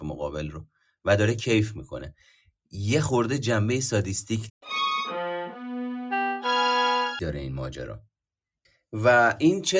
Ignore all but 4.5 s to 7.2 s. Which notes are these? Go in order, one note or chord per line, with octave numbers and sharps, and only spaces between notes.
C#6 D#6
F3
B3
G4
B3 G#5 F6 G#6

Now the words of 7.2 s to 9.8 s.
داره این ماجرا. و این چه